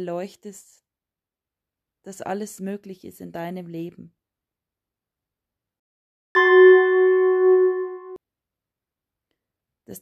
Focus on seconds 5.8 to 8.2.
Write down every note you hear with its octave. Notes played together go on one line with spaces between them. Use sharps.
F#4 C6 A6